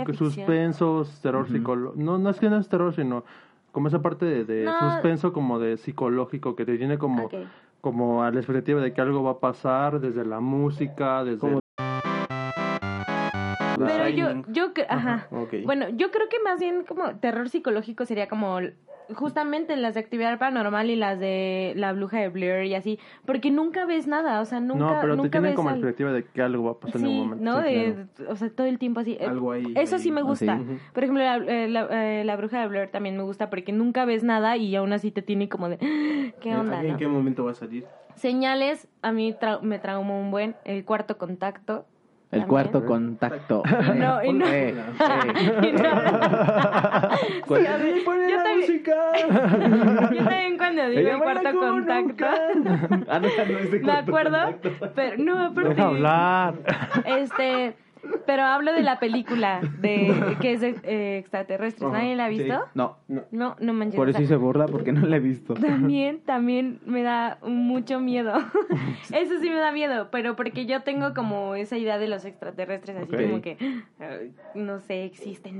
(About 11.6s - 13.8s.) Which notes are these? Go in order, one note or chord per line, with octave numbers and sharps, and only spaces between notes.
C3 D5
E3 G3 C4
C3 E5
E3 G3 C4
G2 F5
F#5
E3 G#3 C#4
G#5
G2 F#5
E3 G#3 C#4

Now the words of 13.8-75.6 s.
la... de- Pero yo, yo, cre- ajá. ok. Bueno, yo creo que más bien como terror psicológico sería como justamente las de actividad paranormal y las de la bruja de Blair y así, porque nunca ves nada, o sea, nunca no, pero te nunca tienen ves como la al- expectativa de que algo va a pasar en Sí, un momento. ¿no? Sí, de, O sea, todo el tiempo así. Eh, Algo ahí- Eso sí ahí. me Ah, gusta. sí. Ujú. Por ejemplo, la, eh, la, eh, la bruja de Blair también me gusta porque nunca ves nada y aún así te tiene como de, ¿qué onda? ¿En no? qué momento va a salir? Señales, a mí trau- me traumó un buen. El cuarto contacto. El también. cuarto contacto. No, y no. Eh, eh. Y no. ¿Cuál? Sí, a yo también- Yo también cuando digo el cuarto contacto, Ah, no, no es de me acuerdo, contacto. pero no, aparte, Deja hablar. este, pero hablo de la película de que es de eh, extraterrestres. ¿Nadie la ha visto? No, No, no manches. por o eso sea, hice burla porque no la he visto. También, también me da mucho miedo. Eso sí me da miedo, pero porque yo tengo como esa idea de los extraterrestres, así como que, no sé, existen,